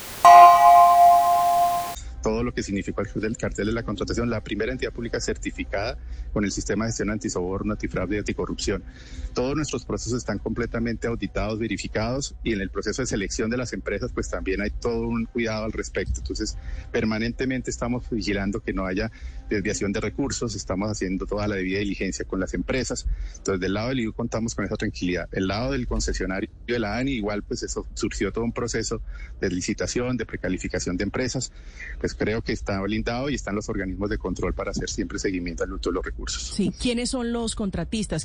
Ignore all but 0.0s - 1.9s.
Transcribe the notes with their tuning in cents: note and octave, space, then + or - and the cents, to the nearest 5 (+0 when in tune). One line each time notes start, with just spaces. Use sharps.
F5 +0 G#5 +0 C6 +0